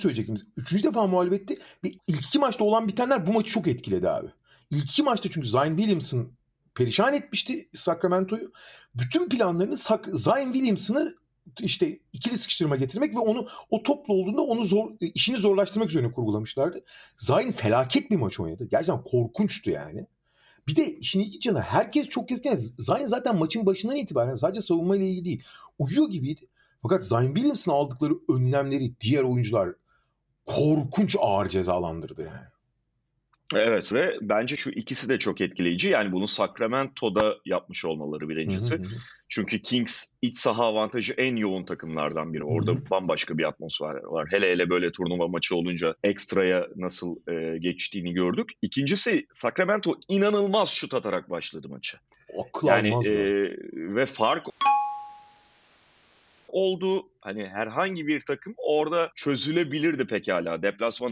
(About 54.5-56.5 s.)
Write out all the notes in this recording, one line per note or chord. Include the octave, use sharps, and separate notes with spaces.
G#5 C#6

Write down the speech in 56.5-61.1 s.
oldu. Hani herhangi bir takım orada çözülebilirdi pekala. Deplasman